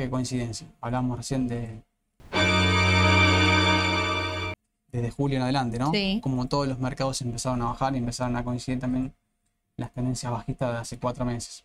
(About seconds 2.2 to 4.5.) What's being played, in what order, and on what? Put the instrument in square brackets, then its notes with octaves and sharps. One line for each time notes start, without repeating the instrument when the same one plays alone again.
[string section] F#2 D#4 E4 A4 D6 F#6